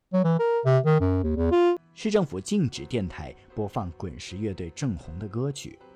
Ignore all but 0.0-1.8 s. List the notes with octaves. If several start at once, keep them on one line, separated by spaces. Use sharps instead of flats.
F#3
E3
A#4
C3
D#3
F#2
D#2
E2
F4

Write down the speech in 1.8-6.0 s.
市政府禁止电台播放滚石乐队正红的歌曲